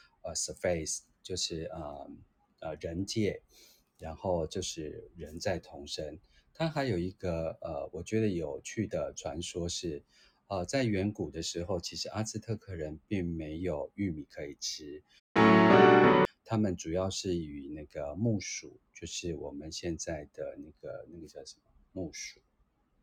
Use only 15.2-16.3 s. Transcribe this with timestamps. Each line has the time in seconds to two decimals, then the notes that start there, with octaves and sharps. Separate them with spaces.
15.36 A2 F#3 A3 C#4
15.69 B2 G3 D4 F#4
16.03 D3 F#3 B3 D4